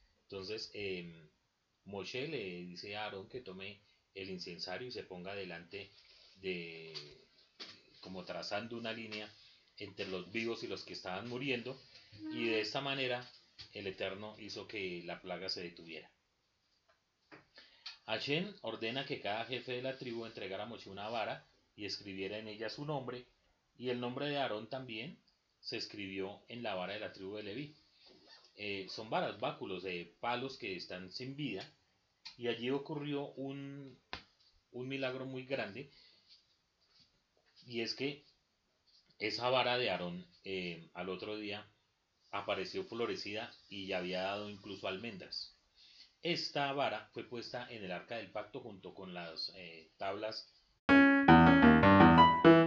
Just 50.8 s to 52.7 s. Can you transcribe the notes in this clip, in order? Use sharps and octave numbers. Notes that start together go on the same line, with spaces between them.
C#4
E2
C#4
D#2
G2
E2
B5
E3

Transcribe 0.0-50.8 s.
Entonces, eh, Moshe le dice a Aarón que tome el incensario y se ponga delante de, como trazando una línea entre los vivos y los que estaban muriendo, y de esta manera el Eterno hizo que la plaga se detuviera. Hashem ordena que cada jefe de la tribu entregara a Moshe una vara y escribiera en ella su nombre, y el nombre de Aarón también se escribió en la vara de la tribu de Leví. Eh, son varas, báculos de palos que están sin vida. Y allí ocurrió un, milagro muy grande. Y es que esa vara de Aarón eh, al otro día apareció florecida y ya había dado incluso almendras. esta vara fue puesta en el arca del pacto junto con las eh, tablas